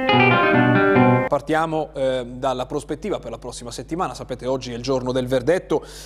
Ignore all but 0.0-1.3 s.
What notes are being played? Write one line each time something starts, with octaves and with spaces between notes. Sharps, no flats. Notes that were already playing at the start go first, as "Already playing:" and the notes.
Already playing: C4
B2 G#4
G4
G3 F4
D#4
B2 D4
G3
B2 C4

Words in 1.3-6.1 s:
Partiamo eh, dalla prospettiva per la prossima settimana. Sapete oggi è il giorno del verdetto